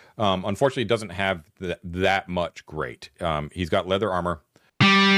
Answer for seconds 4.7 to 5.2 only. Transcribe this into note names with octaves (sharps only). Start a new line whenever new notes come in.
G3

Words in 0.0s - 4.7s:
um, unfortunately doesn't have th- that much great. Um, he's got leather armor.